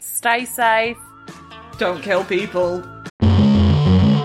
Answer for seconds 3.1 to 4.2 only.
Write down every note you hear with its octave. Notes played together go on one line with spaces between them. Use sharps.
F#2 A3
C#3 G#3
F2
D3
F#2 F#3
D3 G#3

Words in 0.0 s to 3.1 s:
Stay safe Don't kill people.